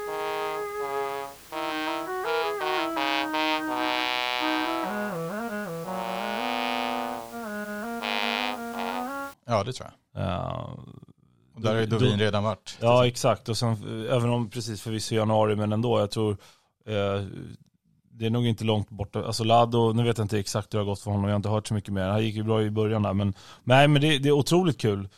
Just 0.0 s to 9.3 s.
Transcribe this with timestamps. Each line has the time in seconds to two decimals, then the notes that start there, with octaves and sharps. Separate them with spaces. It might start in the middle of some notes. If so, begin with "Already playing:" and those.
Already playing: G#4
0.08 D#3
0.81 C#3
1.53 D#3 E4
1.71 D#4
1.89 E4
2.07 F#4
2.24 E3 A#4
2.43 G#4
2.60 D#3 F#4
2.79 E4
2.97 C#3 D#4
3.34 D#3
3.69 B2
4.41 D#4
4.66 E4
4.85 F#3
4.89 G#3
5.14 E3
5.32 G#3
5.41 A#3
5.50 G#3
5.68 E3
5.85 A#2 F#3
6.04 F#3
6.21 G#3
6.40 B3
7.30 A#3
7.48 G#3
7.66 G#3
7.84 A#3
8.02 G#2 A#3
8.20 A#3
8.37 B3
8.56 A#3
8.74 F#2 A#3
8.92 B3
9.10 C#4